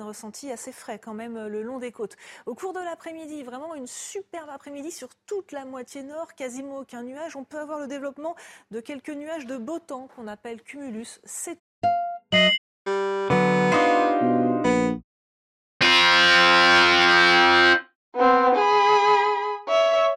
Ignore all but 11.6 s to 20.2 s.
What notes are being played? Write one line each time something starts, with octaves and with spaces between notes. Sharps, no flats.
F5
F#3 D#5 E5 C7 F#7
G3
D3 F#3 B3
D4 D#4 F4 G4 C5
B2
A#1 B3
C4 F4
B3 C4
G#4 B5
C#5 E5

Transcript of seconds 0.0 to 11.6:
ressenti assez frais quand même le long des côtes. Au cours de l'après-midi, vraiment une superbe après-midi sur toute la moitié nord, quasiment aucun nuage. On peut avoir le développement de quelques nuages de beau temps qu'on appelle cumulus. C'est